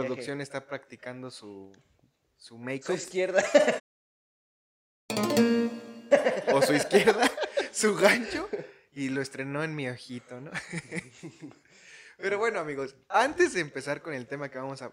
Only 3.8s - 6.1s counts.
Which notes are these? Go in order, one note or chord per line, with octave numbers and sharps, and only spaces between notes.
A3
G#3
F4
D4
A#3